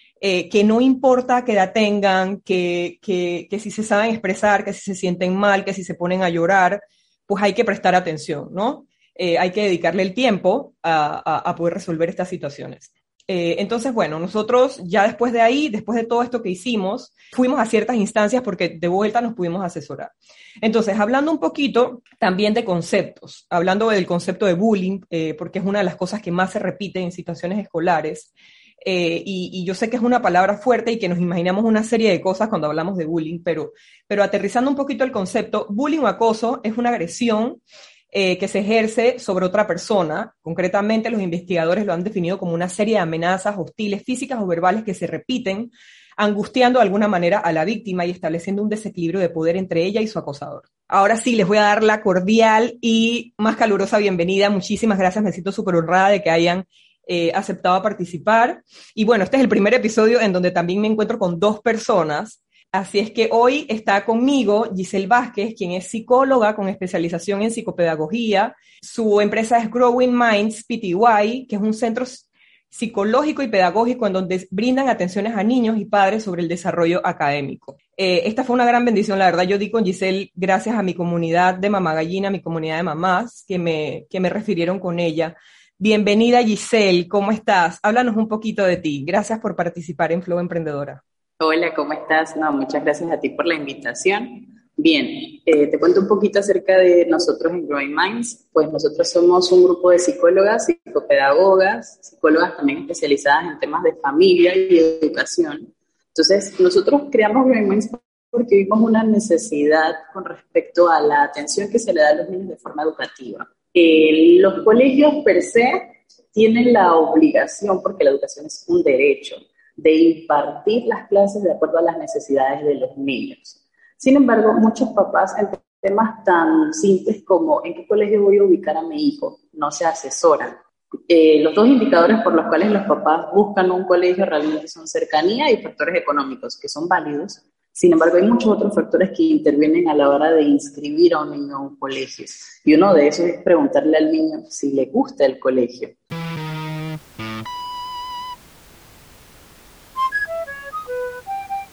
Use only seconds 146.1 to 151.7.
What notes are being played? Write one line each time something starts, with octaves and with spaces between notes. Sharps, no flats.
E3
D#3
A2
B5
C6
G#6
E5
C#5
D#6
B4
G5
G5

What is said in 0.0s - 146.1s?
eh, que no importa qué edad tengan, que, que, que, si se saben expresar, que si se sienten mal, que si se ponen a llorar, pues hay que prestar atención, ¿no? Eh, hay que dedicarle el tiempo a, a, poder resolver estas situaciones. Eh, entonces, bueno, nosotros ya después de ahí, después de todo esto que hicimos, fuimos a ciertas instancias porque de vuelta nos pudimos asesorar. Entonces, hablando un poquito también de conceptos, hablando del concepto de bullying, porque es una de las cosas que más se repite en situaciones escolares, eh, y, yo sé que es una palabra fuerte y que nos imaginamos una serie de cosas cuando hablamos de bullying, pero, pero aterrizando un poquito el concepto, bullying o acoso es una agresión eh, que se ejerce sobre otra persona. Concretamente, los investigadores lo han definido como una serie de amenazas hostiles físicas o verbales que se repiten angustiando de alguna manera a la víctima y estableciendo un desequilibrio de poder entre ella y su acosador. Ahora sí, les voy a dar la cordial y más calurosa bienvenida. Muchísimas gracias, me siento súper honrada de que hayan eh, aceptado participar. Y bueno, este es el primer episodio en donde también me encuentro con dos personas. Así es que hoy está conmigo Giselle Vázquez, quien es psicóloga con especialización en psicopedagogía. Su empresa es Growing Minds PTY, que es un centro psicológico y pedagógico en donde brindan atenciones a niños y padres sobre el desarrollo académico. Eh, esta fue una gran bendición, la verdad. Yo di con Giselle gracias a mi comunidad de mamá gallina, mi comunidad de mamás, que me, que me refirieron con ella. Bienvenida Giselle, ¿cómo estás? Háblanos un poquito de ti. Gracias por participar en Flow Emprendedora. Hola, ¿cómo estás? No, muchas gracias a ti por la invitación. Bien, eh, te cuento un poquito acerca de nosotros en Growing Minds. Pues nosotros somos un grupo de psicólogas, psicopedagogas, psicólogas también especializadas en temas de familia y educación. Entonces, nosotros creamos Growing Minds porque vimos una necesidad con respecto a la atención que se le da a los niños de forma educativa. Los colegios per se tienen la obligación, porque la educación es un derecho, de impartir las clases de acuerdo a las necesidades de los niños. Sin embargo, muchos papás en temas tan simples como en qué colegio voy a ubicar a mi hijo no se asesoran. Eh, los dos indicadores por los cuales los papás buscan un colegio realmente son cercanía y factores económicos, que son válidos. Sin embargo, hay muchos otros factores que intervienen a la hora de inscribir a un niño a un colegio. Y uno de esos es preguntarle al niño si le gusta el colegio,